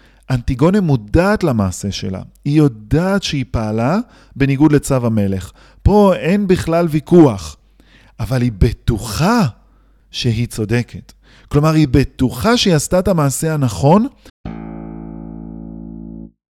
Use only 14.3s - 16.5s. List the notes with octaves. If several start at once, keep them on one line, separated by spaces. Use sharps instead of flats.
A1 A2